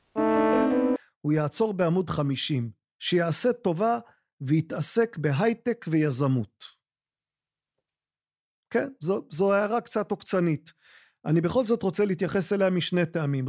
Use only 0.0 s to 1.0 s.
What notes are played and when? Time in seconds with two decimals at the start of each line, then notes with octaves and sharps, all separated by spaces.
0.17 A3 D#4
0.34 D4
0.53 C4
0.70 B3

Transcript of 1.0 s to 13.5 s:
הוא יעצור בעמוד 50, שיעשה טובה ויתעסק בהייטק ויזמות. כן, זו, זו הערה קצת עוקצנית. אני בכל זאת רוצה להתייחס אליה משני טעמים.